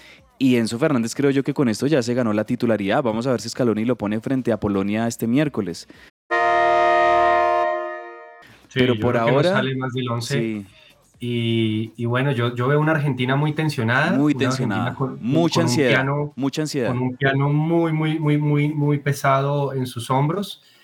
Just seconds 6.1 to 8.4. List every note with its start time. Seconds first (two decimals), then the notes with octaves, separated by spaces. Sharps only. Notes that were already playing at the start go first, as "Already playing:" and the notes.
6.31 F4 A#4 D#5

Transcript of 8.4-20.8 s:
Sí, Pero yo por creo que no ahora... sale más del 11. Sí, Y, y bueno, yo, yo veo una Argentina muy tensionada. muy tensionada. Con- mucha con ansiedad. piano- mucha ansiedad. con un piano muy, muy, muy, muy, muy pesado en sus hombros,